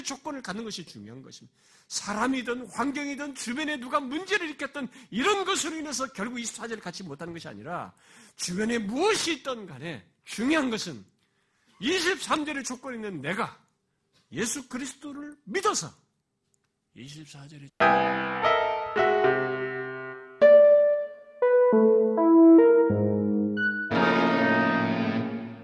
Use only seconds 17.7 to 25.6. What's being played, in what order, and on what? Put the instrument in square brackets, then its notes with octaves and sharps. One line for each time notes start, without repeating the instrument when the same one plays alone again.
[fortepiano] C2 B3 E5 G5 G#5 D#6
A4 A#4 D#5 E5
G#3 F#4 E5
C3
[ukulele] D5
[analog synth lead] B4
A3
E4
A#4
G#2
F#6
[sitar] F2 C#3 [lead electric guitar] A2 [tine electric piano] A#3 F6 [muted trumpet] D#4